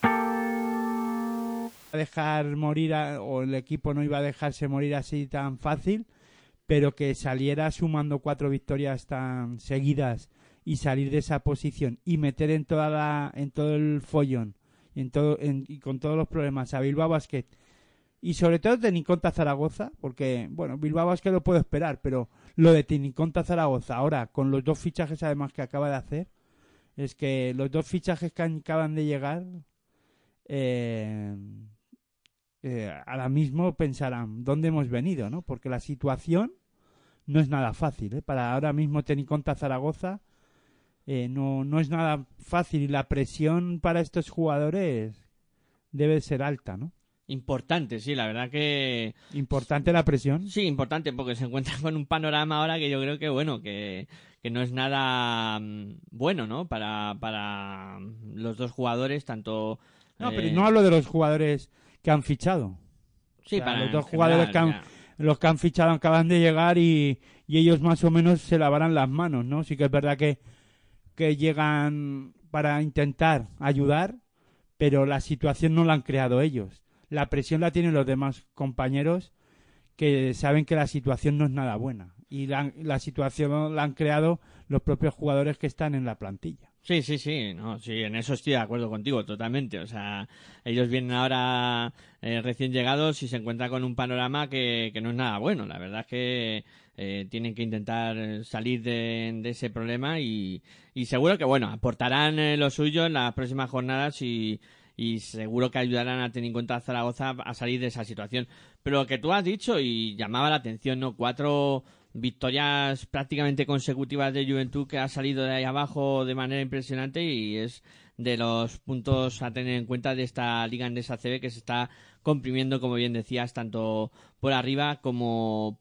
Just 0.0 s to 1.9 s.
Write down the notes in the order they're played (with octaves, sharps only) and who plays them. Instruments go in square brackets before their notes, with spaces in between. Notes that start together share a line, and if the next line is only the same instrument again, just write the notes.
[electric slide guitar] A#3 G4 A4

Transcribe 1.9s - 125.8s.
a dejar morir a- o el equipo no iba a dejarse morir así tan fácil pero que saliera sumando cuatro victorias tan seguidas y salir de esa posición y meter en toda la en todo el follón y en todo en- y con todos los problemas a Bilbao Basket y sobre todo Teniconta Zaragoza porque bueno Bilbao Basket lo puedo esperar pero lo de Teniconta Zaragoza ahora con los dos fichajes además que acaba de hacer es que los dos fichajes que acaban de llegar eh, eh, ahora mismo pensarán dónde hemos venido, ¿no? Porque la situación no es nada fácil, ¿eh? Para ahora mismo Teniconta Zaragoza eh, no, no es nada fácil y la presión para estos jugadores debe ser alta, ¿no? Importante, sí, la verdad que Importante la presión. Sí, importante porque se encuentra con un panorama ahora que yo creo que bueno, que, que no es nada mm, bueno, ¿no? Para, para los dos jugadores, tanto... No, eh, pero no hablo de los jugadores que han fichado. sí, O sea, para los dos jugadores que han, los que han fichado acaban de llegar y, y ellos más o menos se lavarán las manos, ¿no? Sí que es verdad que, que llegan para intentar ayudar, pero la situación no la han creado ellos. La presión la tienen los demás compañeros que saben que la situación no es nada buena. Y la, situación la han creado los propios jugadores que están en la plantilla. Sí, sí, sí, no, sí, en eso estoy de acuerdo contigo, totalmente. O sea, ellos vienen ahora eh, recién llegados y se encuentran con un panorama que, no es nada bueno. La verdad es que eh, tienen que intentar salir de, de ese problema y, y seguro que, bueno, aportarán eh, lo suyo en las próximas jornadas y, y seguro que ayudarán a tener en cuenta Zaragoza a salir de esa situación. Pero lo que tú has dicho y llamaba la atención, ¿no? Cuatro victorias prácticamente consecutivas de Juventud que ha salido de ahí abajo de manera impresionante y es de los puntos a tener en cuenta de esta Liga Andesa CB que se está comprimiendo, como bien decías, tanto por arriba como